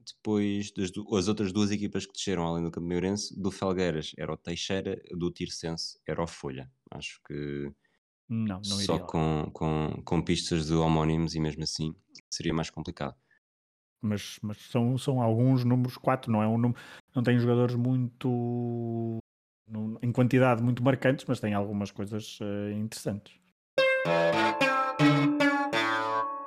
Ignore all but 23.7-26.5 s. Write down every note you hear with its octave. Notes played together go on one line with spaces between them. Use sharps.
C5
E2
G#2
C4
C#3
C#4
A2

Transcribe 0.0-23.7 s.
Depois, das, as outras duas equipas que desceram além do Campo Meirense, do Felgueiras era o Teixeira, do Tirsense era o Folha. Acho que não, não só com, com, com pistas de homónimos e mesmo assim seria mais complicado. Mas, mas são, são alguns números, 4 não é um número, não tem jogadores muito em quantidade muito marcantes, mas tem algumas coisas uh, interessantes.